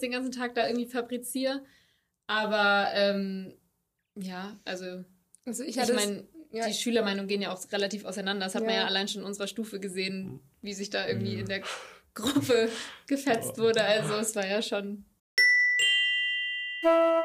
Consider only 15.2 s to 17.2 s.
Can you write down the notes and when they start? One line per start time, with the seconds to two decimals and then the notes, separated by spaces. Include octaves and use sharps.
15.38 B6
15.79 F7 G7
16.83 E4